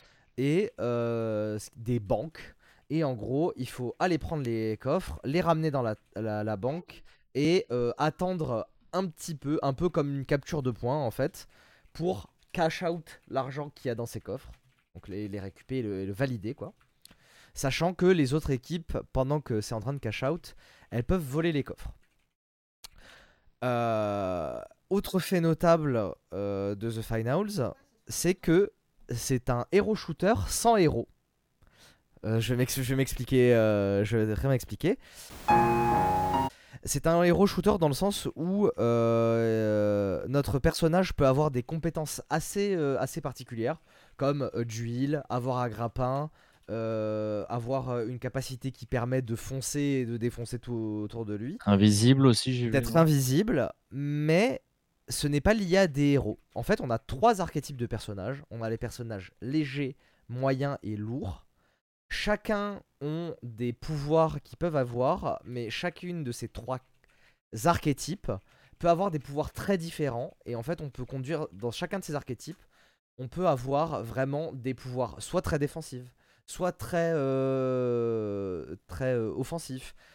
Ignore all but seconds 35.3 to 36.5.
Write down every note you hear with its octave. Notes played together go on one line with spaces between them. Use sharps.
C2 A#2 F3 G#5
F#2 D#3
C3 A#5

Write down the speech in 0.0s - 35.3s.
et euh, des banques. Et en gros, il faut aller prendre les coffres, les ramener dans la, banque et euh, attendre un petit peu, un peu comme une capture de points en fait, pour cash out l'argent qu'il y a dans ces coffres. Donc les, récupérer et le, le valider quoi. Sachant que les autres équipes, pendant que c'est en train de cash out, elles peuvent voler les coffres. Euh, autre fait notable euh, de The Finals, c'est que c'est un héros shooter sans héros. Euh, je vais m'expliquer. je vais très m'expliquer.